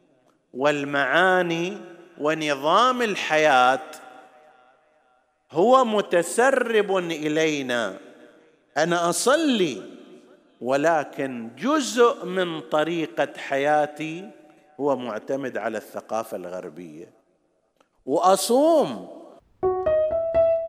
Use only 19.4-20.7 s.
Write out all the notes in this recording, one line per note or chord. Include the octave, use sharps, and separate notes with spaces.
F#4
D#5
E5
E5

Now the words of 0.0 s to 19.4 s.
والمعاني ونظام الحياة هو متسرب إلينا. أنا أصلي ولكن جزء من طريقة حياتي هو معتمد على الثقافة الغربية. وأصوم